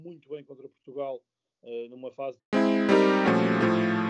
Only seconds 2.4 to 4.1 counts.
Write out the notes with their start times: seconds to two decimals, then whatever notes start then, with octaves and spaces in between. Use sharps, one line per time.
2.53 G#3 C4 E4
2.89 G3 C4 D#4 G4 A#4
3.25 A#2 F3 A3 C#4 F#4
3.61 A2 F3 A3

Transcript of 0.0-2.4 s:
muito bem contra Portugal eh, numa fase